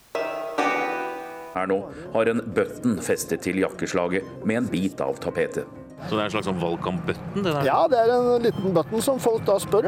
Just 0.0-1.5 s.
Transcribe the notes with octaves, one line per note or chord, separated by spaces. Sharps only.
D#3 E5
E3 B3 F#4 G4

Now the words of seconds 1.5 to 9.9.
her nå har en button festet til jakkeslaget med en bit av tapetet. Så det er en slags sånn valgkamp-button? Ja, det er en liten button som folk da spør